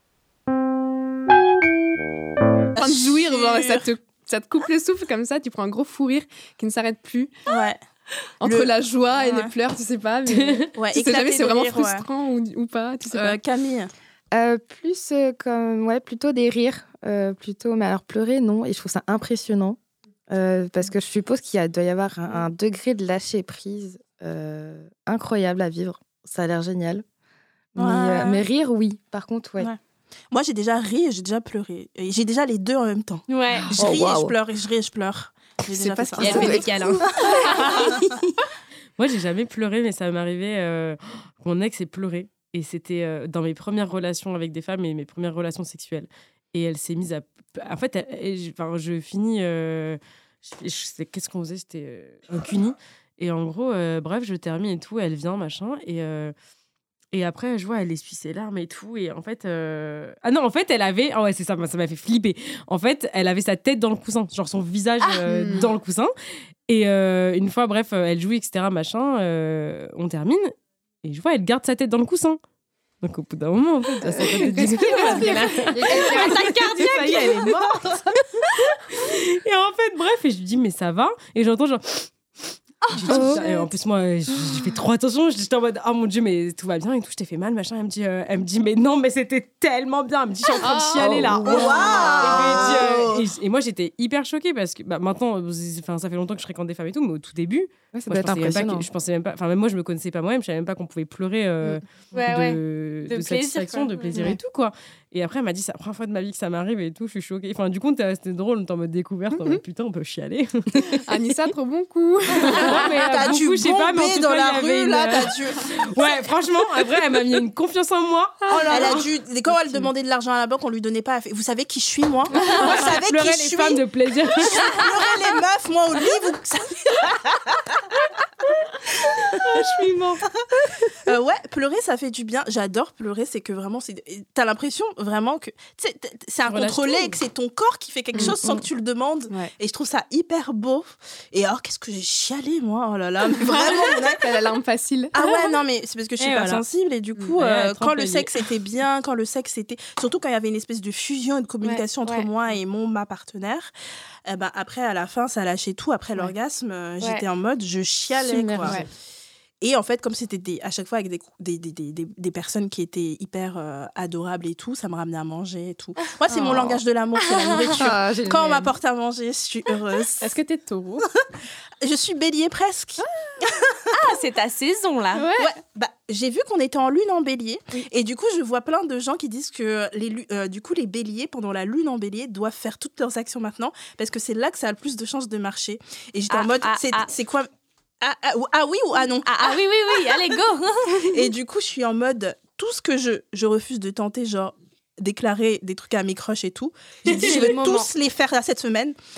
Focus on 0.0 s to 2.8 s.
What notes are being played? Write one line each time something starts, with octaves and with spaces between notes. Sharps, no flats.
C4
F#4 G5 G#5 G6
E4 C#7 D7
D#2
A2 C4 D5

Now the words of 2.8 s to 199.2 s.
en train de jouir, genre, ça te, ça te coupe le souffle comme ça, tu prends un gros fou rire qui ne s'arrête plus. Ouais. Entre Le- la joie et les pleurs, tu sais pas. Mais Ouais, tu sais jamais si c'est vraiment rire, ouais. frustrant ou, ou pas. Tu sais Euh, pas. Camille. Euh, plus euh, comme ouais plutôt des rires euh, plutôt mais alors pleurer non et je trouve ça impressionnant euh, parce que je suppose qu'il doit y avoir un, un degré de lâcher prise euh, incroyable à vivre ça a l'air génial mais, Ouais. euh, mais rire oui par contre ouais, Ouais. Moi, j'ai déjà ri et j'ai déjà pleuré. Et j'ai déjà les deux en même temps. ouais. Je Oh, ris et je pleure et je ris et je pleure. Déjà pas ça. qu'il y a Elle de fait des câlins. Moi, j'ai jamais pleuré, mais ça m'est arrivé. euh, mon ex est pleuré. Et c'était euh, dans mes premières relations avec des femmes et mes premières relations sexuelles. Et elle s'est mise à. En fait, elle- elle- je- enfin, je finis. euh, je- je sais- Qu'est-ce qu'on faisait? C'était euh, un cuni. Et en gros, euh, bref, je termine et tout. Elle vient, machin. Et. Euh, et après, je vois, elle essuie ses larmes et tout. Et en fait. euh, Ah non, en fait, elle avait. Ah ouais, c'est ça, ça m'a fait flipper. En fait, elle avait sa tête dans le coussin. Genre son visage euh, Hmm. dans le coussin. Et euh, une fois, bref, euh, elle joue, etc., machin. euh, on termine. Et je vois, elle garde sa tête dans le coussin. Donc au bout d'un moment, en fait, Ça y est, elle est morte. et en fait, bref, et je lui dis, mais ça va Et j'entends genre. Oh. Et en plus, moi, j'ai fait trop attention. J'étais en mode, oh mon dieu, mais tout va bien et tout, je t'ai fait mal, machin. Elle me dit, euh, elle me dit mais non, mais c'était tellement bien. Elle me dit, je suis en train de chialer là. Et, dit, euh, et- et moi, j'étais hyper choquée parce que bah, maintenant, enfin, ça fait longtemps que je fréquente des femmes et tout, mais au tout début, Ouais, ça moi, doit je, pensais même pas impressionnant que- je pensais même pas. Enfin, même moi, je me connaissais pas moi-même. Je savais même pas qu'on pouvait pleurer euh, Ouais, de, ouais. de, De plaisir, satisfaction, quoi. de plaisir Ouais. et tout, quoi. Et après, elle m'a dit, c'est la première fois de ma vie que ça m'arrive et tout, je suis choquée. Enfin, du coup, t'es- c'était drôle, t'es en mode découverte, en mode putain, on peut chialer. Anissa, trop bon coup. T'as dû je sais pas, mais en bomber tout dans cas, la rue, une- là, t'as dû... Ouais, franchement, après, elle m'a mis une confiance en moi. elle a dû... Quand elle demandait de l'argent à la banque, on lui donnait pas. Vous savez qui je suis, moi? Vous savez Pleurer qui je les suis? femmes de plaisir. Pleurer les meufs, moi, au lit, vous savez je suis morte. Euh, ouais, pleurer, ça fait du bien. J'adore pleurer, c'est que vraiment, c'est... t'as l'impression vraiment que c'est un Relâche contrôlé tout. et que c'est ton corps qui fait quelque chose sans que tu le demandes. Et je trouve ça hyper beau. Et alors, qu'est-ce que j'ai chialé moi? Oh là là, mais vraiment. T'as la larme facile. Ah ouais, non, mais c'est parce que je suis pas sensible et du coup, Ouais, euh, quand le sexe était bien, quand le sexe était. Surtout quand il y avait une espèce de fusion et de communication entre moi et mon, ma partenaire, eh ben, après, à la fin, ça lâchait tout. Après l'orgasme, euh, j'étais en mode, je chialais, quoi. Et en fait, comme c'était à chaque fois avec des, des, des, des, personnes qui étaient hyper euh, adorables et tout, ça me ramenait à manger et tout. Moi, c'est mon Oh. langage de l'amour, c'est la nourriture. Ah. Quand on m'apporte à manger, je suis heureuse. Est-ce que t'es taureau? Je suis bélier presque. Ah, c'est ta saison là. Ouais, bah, j'ai vu qu'on était en lune en bélier. Et du coup, je vois plein de gens qui disent que les, euh, du coup, les béliers, pendant la lune en bélier, doivent faire toutes leurs actions maintenant parce que c'est là que ça a le plus de chances de marcher. Et j'étais Ah, en mode, ah, c'est ah. c'est quoi ah, ah, ah oui ou ah non? Ah, ah oui, oui, oui, allez, go. Et du coup, je suis en mode, tout ce que je, je refuse de tenter, genre déclarer des trucs à mes crushs et tout. J'ai dit, je vais le moment. tous les faire là cette semaine.